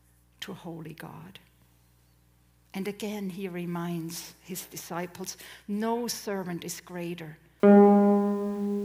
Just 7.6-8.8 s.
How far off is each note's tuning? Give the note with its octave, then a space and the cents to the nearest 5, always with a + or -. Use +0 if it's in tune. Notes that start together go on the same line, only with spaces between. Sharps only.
G#3 -40